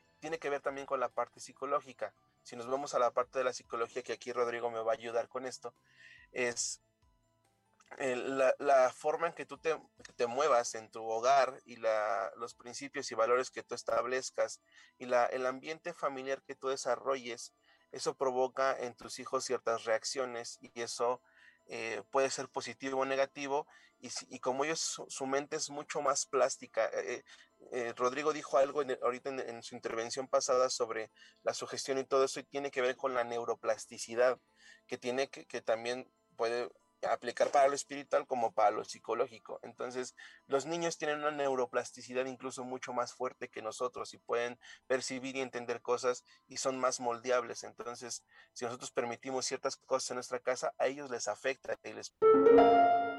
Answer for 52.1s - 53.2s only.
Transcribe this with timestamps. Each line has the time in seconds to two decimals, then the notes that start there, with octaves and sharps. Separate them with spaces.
52.22 A4
52.34 C#4
52.46 A#4
52.58 F5